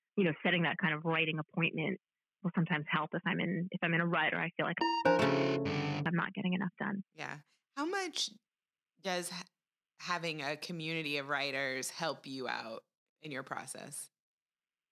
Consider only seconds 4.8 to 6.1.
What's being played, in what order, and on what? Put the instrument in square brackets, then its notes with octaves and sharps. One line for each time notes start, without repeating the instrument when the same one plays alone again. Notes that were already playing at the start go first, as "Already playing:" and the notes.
[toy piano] E4 [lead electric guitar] A#5
[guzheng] F3 [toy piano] D4 C5 A#5 [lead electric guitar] A#4
[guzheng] C#3 A3 [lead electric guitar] E4 F#4
[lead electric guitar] G2 D3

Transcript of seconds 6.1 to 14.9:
I'm not getting enough done. Yeah. How much does having a community of writers help you out in your process?